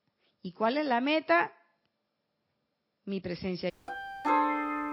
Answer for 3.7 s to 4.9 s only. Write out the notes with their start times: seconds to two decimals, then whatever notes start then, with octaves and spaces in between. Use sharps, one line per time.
3.88 G5
4.25 D4 G#4 A4 C5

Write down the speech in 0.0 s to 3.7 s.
¿Y cuál es la meta? Mi presencia